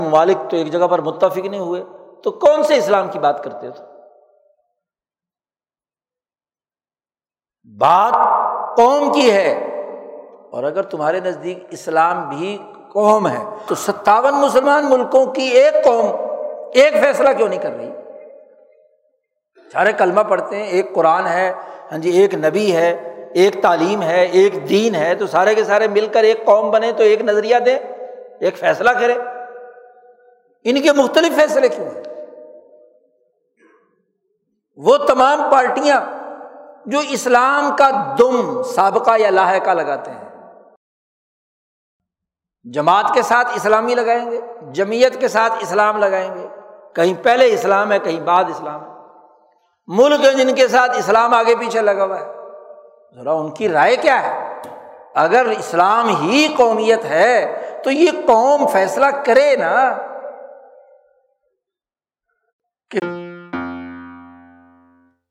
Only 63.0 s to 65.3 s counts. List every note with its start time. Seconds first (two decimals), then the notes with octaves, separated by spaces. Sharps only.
63.02 F3
63.53 F2